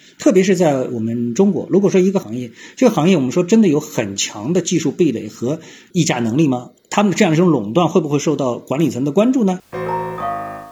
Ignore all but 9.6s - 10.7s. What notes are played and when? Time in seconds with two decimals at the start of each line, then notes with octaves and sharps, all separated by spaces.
9.72 A1 F#4 C5
9.86 A#4 A#5
10.18 G#1 F5 C#6 D#6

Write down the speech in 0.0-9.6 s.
特别是在我们中国，如果说一个行业，这个行业我们说真的有很强的技术壁垒和溢价能力吗？他们这样一种垄断会不会受到管理层的关注呢？